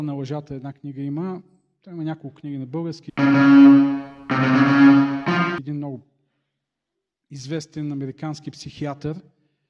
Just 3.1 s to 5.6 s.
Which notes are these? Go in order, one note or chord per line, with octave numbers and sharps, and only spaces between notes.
C#3
C#3
C3
C3
C#3
C#3
F3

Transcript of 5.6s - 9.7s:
един много известен американски психиатър,